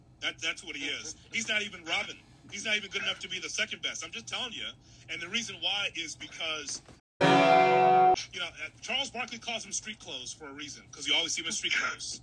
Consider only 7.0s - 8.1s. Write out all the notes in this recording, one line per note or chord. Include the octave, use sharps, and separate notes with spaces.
C#3 E3 F#3